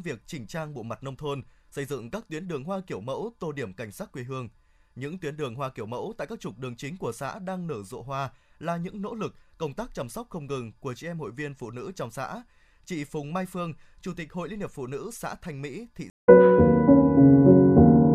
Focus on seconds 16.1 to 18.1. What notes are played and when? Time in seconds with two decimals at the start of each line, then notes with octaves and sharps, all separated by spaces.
16.28 F#3 B4
16.58 D#2
16.88 C#4
17.17 C#3
17.46 F#3
17.76 D#2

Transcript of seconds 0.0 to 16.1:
việc chỉnh trang bộ mặt nông thôn, xây dựng các tuyến đường hoa kiểu mẫu tô điểm cảnh sắc quê hương. Những tuyến đường hoa kiểu mẫu tại các trục đường chính của xã đang nở rộ hoa là những nỗ lực công tác chăm sóc không ngừng của chị em hội viên phụ nữ trong xã. Chị Phùng Mai Phương, Chủ tịch Hội Liên hiệp Phụ nữ xã Thanh Mỹ, thị